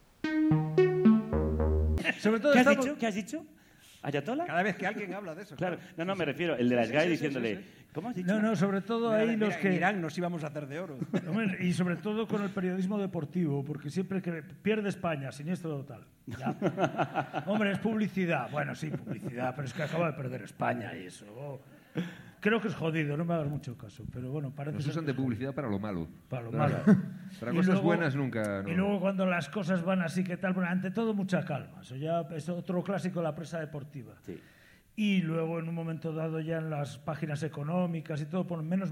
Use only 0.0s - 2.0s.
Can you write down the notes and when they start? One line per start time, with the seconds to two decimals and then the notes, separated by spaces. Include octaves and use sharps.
0.24 D#4
0.51 D#3
0.78 F#4
1.05 A3
1.33 D#2
1.59 D#2